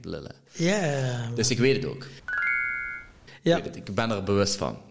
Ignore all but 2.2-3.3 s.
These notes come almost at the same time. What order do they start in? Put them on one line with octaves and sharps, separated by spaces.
F#6 G#6 F6 C7 C#7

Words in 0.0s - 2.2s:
lullen. ja. Dus ik weet het ook.